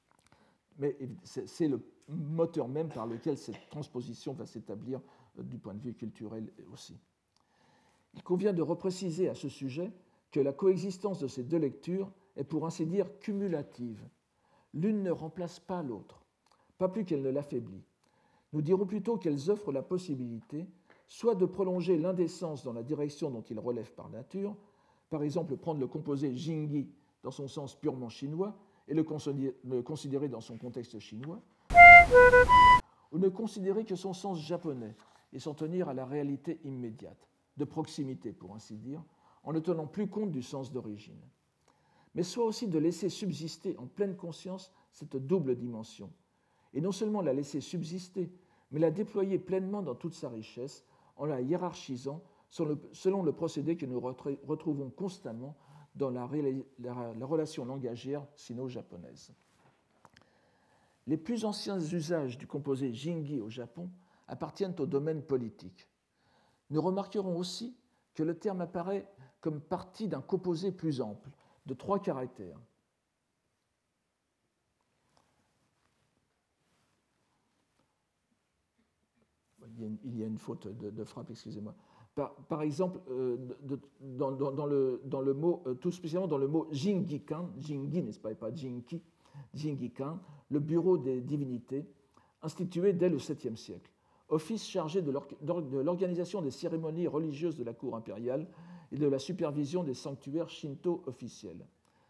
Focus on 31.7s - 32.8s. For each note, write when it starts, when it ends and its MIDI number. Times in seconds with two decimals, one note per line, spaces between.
31.75 31.98 77
32.12 32.28 71
32.32 32.42 71
32.48 32.74 83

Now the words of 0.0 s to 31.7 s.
Mais c'est le moteur même par lequel cette transposition va s'établir euh, du point de vue culturel aussi. Il convient de repréciser à ce sujet que la coexistence de ces deux lectures est pour ainsi dire cumulative. L'une ne remplace pas l'autre, pas plus qu'elle ne l'affaiblit. Nous dirons plutôt qu'elles offrent la possibilité soit de prolonger l'indécence dans la direction dont il relève par nature, par exemple prendre le composé Jingyi dans son sens purement chinois et le considérer dans son contexte chinois,